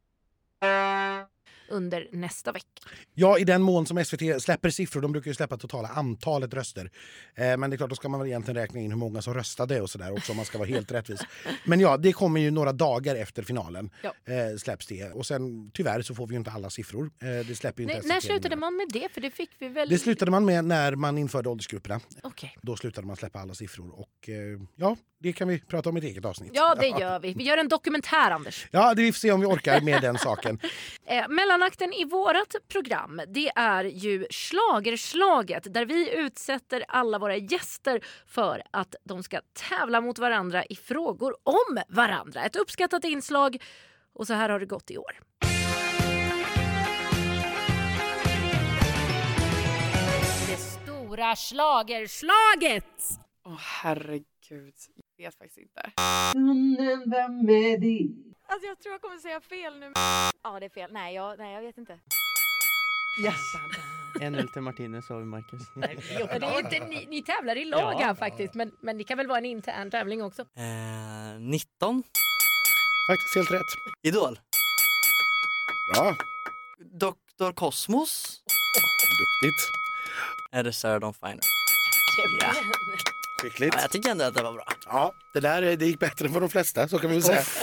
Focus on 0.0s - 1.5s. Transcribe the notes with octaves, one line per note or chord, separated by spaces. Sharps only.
G3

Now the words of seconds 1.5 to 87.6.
under nästa vecka. Ja, i den mån som SVT släpper siffror, de brukar ju släppa totala antalet röster. Eh, men det är klart, då ska man väl egentligen räkna in hur många som röstade och sådär också om man ska vara helt rättvis. Men ja, det kommer ju några dagar efter finalen. Ja. Eh, släpps det. Och sen tyvärr så får vi ju inte alla siffror. Eh, det släpper inte Nej, när slutade man med det? För det fick vi väl... Det slutade man med när man införde åldersgrupperna. Okej. Då slutade man släppa alla siffror. Och eh, ja, det kan vi prata om i ett eget avsnitt. Ja, det gör vi. Vi gör en dokumentär, Anders. Ja, det vi får se om vi orkar med den saken. Eh, mellanakten i vårt program det är ju Schlagerslaget där vi utsätter alla våra gäster för att de ska tävla mot varandra i frågor om varandra. Ett uppskattat inslag och så här har det gått i år. Det stora schlagerslaget! Åh herregud, jag vet faktiskt inte. Vem är det? Alltså jag tror jag kommer säga fel nu. Ja det är fel, nej jag, nej, jag vet inte. Yes! 1-0 till Martinez och Marcus. Ja, det är inte, ni, ni tävlar i lag Ja. här faktiskt men, men det kan väl vara en intern tävling också. Eh, 19. Faktiskt helt rätt. Idol. Bra. Dr. Kosmos. Duktigt. Är det Sarah Dawn Finer? Ja. Skickligt. Ja, jag tycker ändå att det var bra. Ja, det där det gick bättre än för de flesta, så kan vi väl säga.